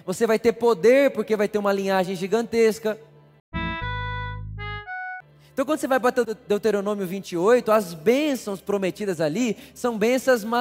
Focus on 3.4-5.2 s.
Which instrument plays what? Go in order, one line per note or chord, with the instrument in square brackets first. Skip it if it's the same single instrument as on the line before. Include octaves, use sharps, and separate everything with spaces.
[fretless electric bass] A1 F2 A2 [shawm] E4
[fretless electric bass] G#1 [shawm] B4
[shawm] G#4
F#5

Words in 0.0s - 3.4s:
Você vai ter poder porque vai ter uma linhagem gigantesca.